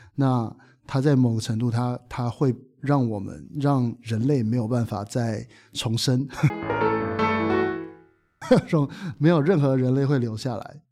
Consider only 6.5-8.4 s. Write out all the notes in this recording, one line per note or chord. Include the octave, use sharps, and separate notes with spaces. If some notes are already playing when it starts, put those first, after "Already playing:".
Already playing: E3 G#3 G#4
A1
A#4
E3 A3 A4
G2
G3 A3 A4
E3
F#4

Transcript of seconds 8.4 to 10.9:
说没有任何人类会留下来。